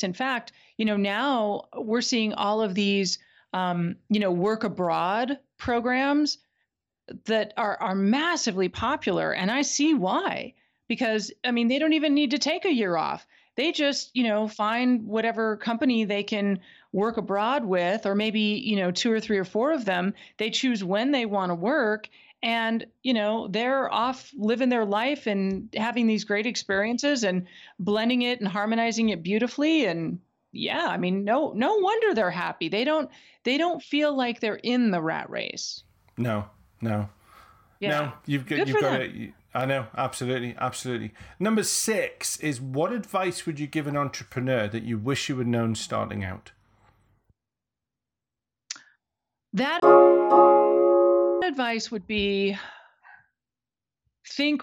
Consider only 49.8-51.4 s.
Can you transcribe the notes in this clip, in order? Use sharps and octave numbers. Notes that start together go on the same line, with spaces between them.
G#3 C#4 F4 G#4
G#3 C#4 F4 G#4